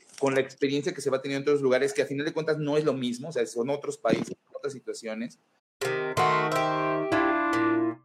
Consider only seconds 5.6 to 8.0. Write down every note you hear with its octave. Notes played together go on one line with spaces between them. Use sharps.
C3 D#3
D#3 A3 F#4 C6
G4 C5 E5
D4 E4 F4
A#2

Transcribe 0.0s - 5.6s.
con la experiencia que se va teniendo en otros lugares, que a final de cuentas no es lo mismo, o sea, son otros países, otras situaciones.